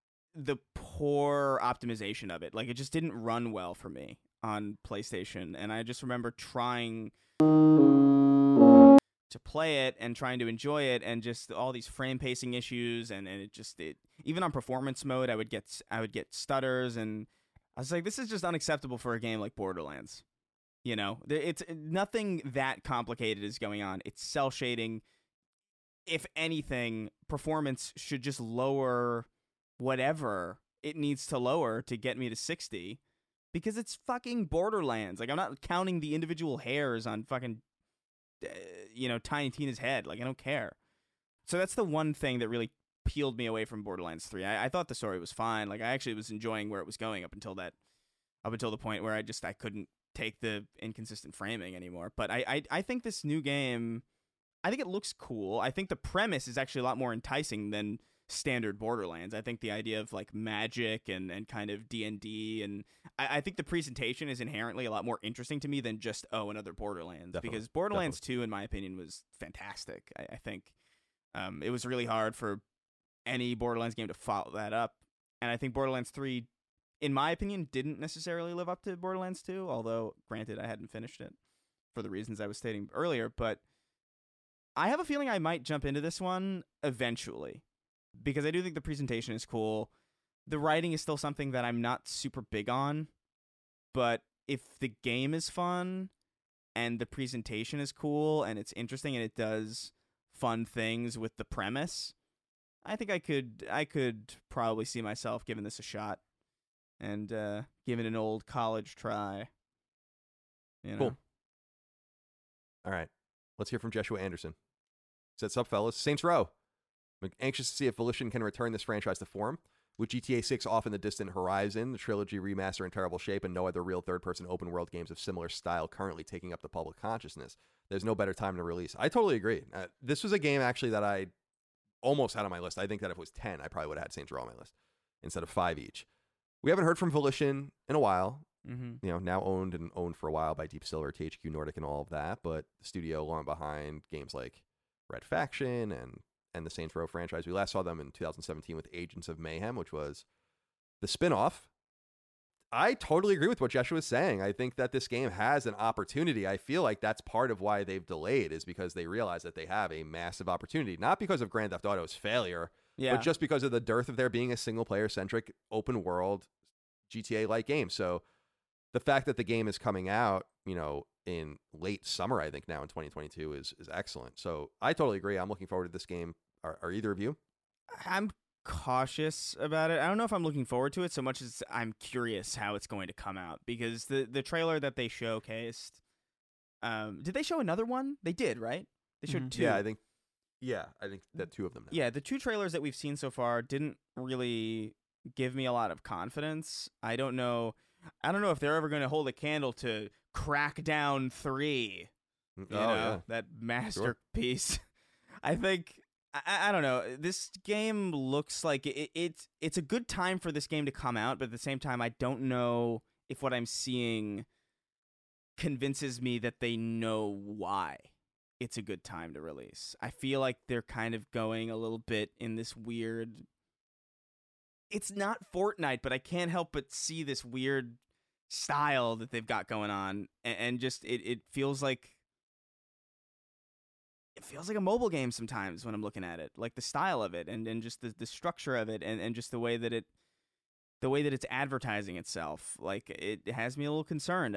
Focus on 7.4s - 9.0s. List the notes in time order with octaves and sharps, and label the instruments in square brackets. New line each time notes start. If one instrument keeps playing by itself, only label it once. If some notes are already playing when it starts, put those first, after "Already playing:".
Already playing: [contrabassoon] D#3
C#3
[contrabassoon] A#2 [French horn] C#4